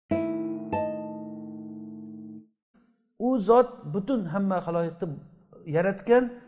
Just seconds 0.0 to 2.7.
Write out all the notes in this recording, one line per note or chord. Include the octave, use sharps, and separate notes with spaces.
A2 D#3 E4
D#5 A5